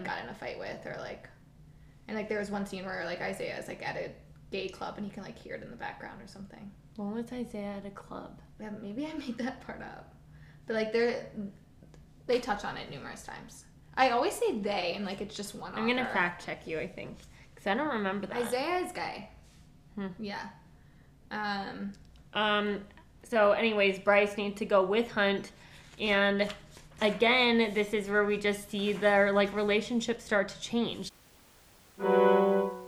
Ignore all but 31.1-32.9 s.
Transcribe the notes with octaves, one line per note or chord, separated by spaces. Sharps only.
F#3 G3 B4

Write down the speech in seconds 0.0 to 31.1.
got in a fight with or like and like there was one scene where like Isaiah is like at a gay club and he can like hear it in the background or something. When was Isaiah at a club? Yeah, maybe I made that part up. But like they're they touch on it numerous times. I always say they and like it's just one I'm gonna fact check you. I think because I don't remember that. Isaiah is gay. Hmm. Yeah. Um Um. So, anyways, Bryce needs to go with Hunt, and again, this is where we just see their like relationship start to change.